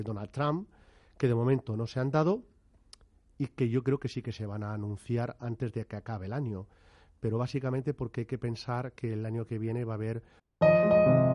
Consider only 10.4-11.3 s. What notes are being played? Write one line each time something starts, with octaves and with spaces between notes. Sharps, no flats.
F3 D#5
G#3
D#5
C3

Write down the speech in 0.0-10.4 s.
Donald Trump, que de momento no se han dado y que yo creo que sí que se van a anunciar antes de que acabe el año pero básicamente porque hay que pensar que el año que viene va a haber